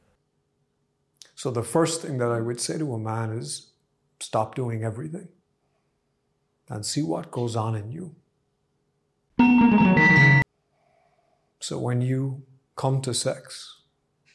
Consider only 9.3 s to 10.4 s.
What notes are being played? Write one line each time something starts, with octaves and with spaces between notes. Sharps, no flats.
B3 A#5
A#3 A#5
G#3
E3 A#5
F#3
D#3 B6
D#3
C#3 B6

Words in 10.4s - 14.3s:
So, when you come to sex,